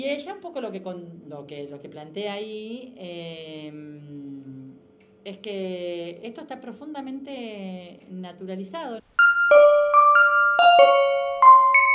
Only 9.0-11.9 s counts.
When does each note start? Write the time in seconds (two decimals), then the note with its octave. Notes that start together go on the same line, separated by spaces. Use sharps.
9.19 F6
9.51 D5
9.94 D6
10.15 F6
10.59 F5
10.79 C#5
11.42 C6
11.74 C#7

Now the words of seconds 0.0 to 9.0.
ella un poco lo que, con, lo que, lo que plantea ahí eh, es que esto está profundamente naturalizado,